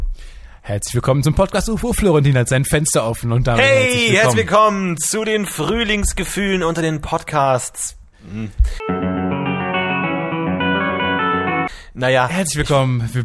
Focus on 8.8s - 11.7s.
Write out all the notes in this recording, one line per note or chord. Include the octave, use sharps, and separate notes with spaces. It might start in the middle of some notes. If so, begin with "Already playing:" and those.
Already playing: A4
F#2
F#2
F#2
C#3
F#2 G4
F#3
F#2 F#4
C#3
E3 C#4
E3
E3
F#2
F#2 B4
G3
C#5
F#2
F#2 B4
F#2 A4
F#2
E3 F#4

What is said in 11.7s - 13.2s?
Naja, Herzlich willkommen